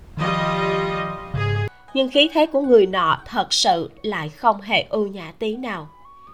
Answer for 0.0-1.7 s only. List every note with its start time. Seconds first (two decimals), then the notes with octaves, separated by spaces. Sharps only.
0.17 D#3 F3 G3 F4 D#5
1.34 G#2 C#3 G#4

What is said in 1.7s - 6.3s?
nhưng khí thế của người nọ thật sự lại không hề ưu nhã tí nào.